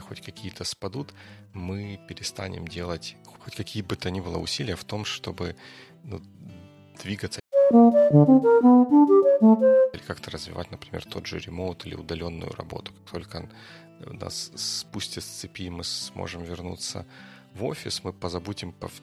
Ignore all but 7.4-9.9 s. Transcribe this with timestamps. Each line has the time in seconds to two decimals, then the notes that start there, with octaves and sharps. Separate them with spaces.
7.53 C#5
7.72 A#3
7.93 D5
8.12 D3
8.27 C4
8.43 A#4
8.62 B3
8.90 D4
9.08 G4
9.24 C#5
9.41 A3
9.60 C5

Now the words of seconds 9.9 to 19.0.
или как-то развивать, например, тот же ремоут или удаленную работу. Как только нас спустят с цепи, мы сможем вернуться в офис, мы позабудем про